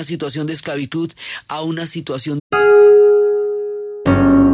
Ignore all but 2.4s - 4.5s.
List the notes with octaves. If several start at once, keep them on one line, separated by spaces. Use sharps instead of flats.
G#4 F#5 D#6 F6
G1 F#3 C#4